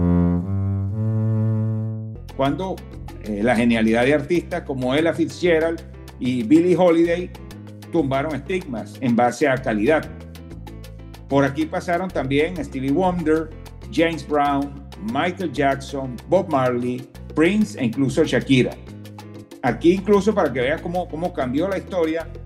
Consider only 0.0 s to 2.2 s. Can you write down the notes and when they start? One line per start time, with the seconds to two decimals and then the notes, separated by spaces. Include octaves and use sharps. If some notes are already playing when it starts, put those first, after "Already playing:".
Already playing: F2
0.44 G2
0.95 A2